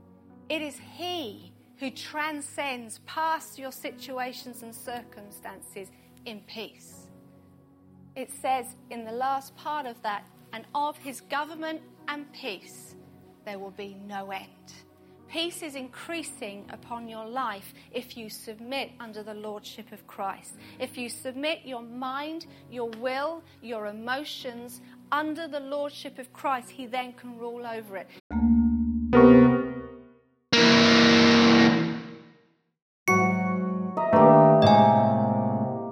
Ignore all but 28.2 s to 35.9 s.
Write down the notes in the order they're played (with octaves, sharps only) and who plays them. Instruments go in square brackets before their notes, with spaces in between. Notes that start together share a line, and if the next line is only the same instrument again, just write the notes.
[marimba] D2 A3 A#3
[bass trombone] C3 [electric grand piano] B3 A#4 C#6
[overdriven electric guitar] E3 A#3
[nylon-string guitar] G#2 F#3 [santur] F#4 [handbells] C#7
[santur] D#5 E5 A#5
[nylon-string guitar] D#3 D4 B4 [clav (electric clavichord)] A3 [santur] A#3 G4
[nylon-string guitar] A2 C3 G#3 [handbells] D#5 G#5